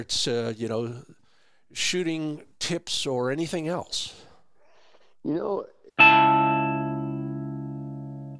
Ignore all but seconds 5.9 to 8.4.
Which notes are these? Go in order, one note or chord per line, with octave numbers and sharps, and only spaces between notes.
C#2 E4 A5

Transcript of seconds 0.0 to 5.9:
it's uh, you know shooting tips or anything else? You know,